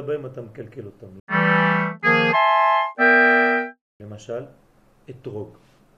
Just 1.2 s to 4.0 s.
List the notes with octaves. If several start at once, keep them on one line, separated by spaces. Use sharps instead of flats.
E3 G3 A3
D#3 F3 A#3 G#4
E5 G#5 A5 C6
B3 A#4 D5 E5 G5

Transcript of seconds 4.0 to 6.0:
למשל, אתרוג.